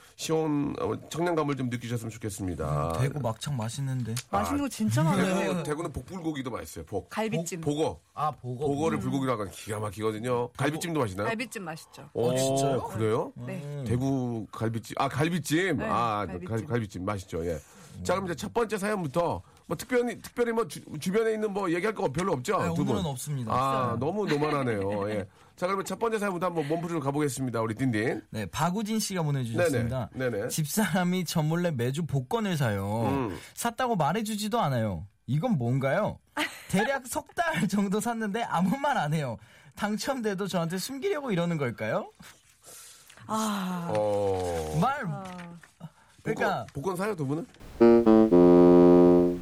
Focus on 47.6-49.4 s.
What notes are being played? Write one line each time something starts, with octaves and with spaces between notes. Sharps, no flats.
A#2
A2
F2